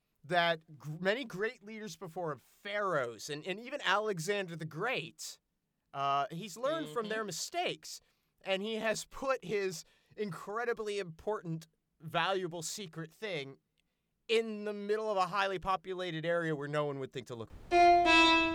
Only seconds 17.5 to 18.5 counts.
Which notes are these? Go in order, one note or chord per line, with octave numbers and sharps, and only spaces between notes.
F4
E4